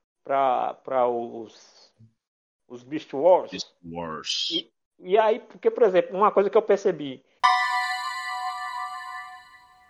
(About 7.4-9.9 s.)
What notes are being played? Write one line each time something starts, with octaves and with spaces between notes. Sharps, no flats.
F#5 B5 C6 D6 A6 B6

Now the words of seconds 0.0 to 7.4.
para os, os Beast Wars? Beast Wars. E- E aí, porque, por exemplo, uma coisa que eu percebi,